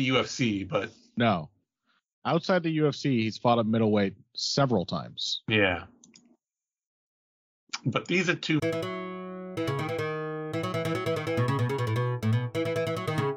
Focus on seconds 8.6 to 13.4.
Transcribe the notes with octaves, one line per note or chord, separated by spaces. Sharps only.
E3
E3
F#3
E3
C#3
D#3
E3
D#3
E3
F#3
E3
E3
F#3
E3
D#3
E3
B2
C#3
B2
C#3
B2
A2
B2
A2
B2
E3
E3
E3
E3
F#3
D#3
C#3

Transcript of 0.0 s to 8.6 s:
the UFC, but No, outside the UFC, he's fought at middleweight several times. Yeah. But these are two